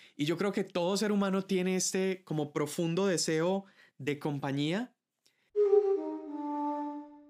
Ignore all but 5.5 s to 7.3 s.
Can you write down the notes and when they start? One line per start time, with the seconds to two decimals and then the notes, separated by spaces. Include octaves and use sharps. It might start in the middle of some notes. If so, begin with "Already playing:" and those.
5.55 G#4
5.65 G4
5.80 G4
5.95 D#4
6.25 D4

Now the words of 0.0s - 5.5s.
Y yo creo que todo ser humano tiene este como profundo deseo de compañía